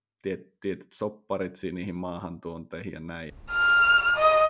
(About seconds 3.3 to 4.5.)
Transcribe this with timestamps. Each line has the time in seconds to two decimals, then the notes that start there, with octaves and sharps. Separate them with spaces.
3.52 F6
4.16 D#5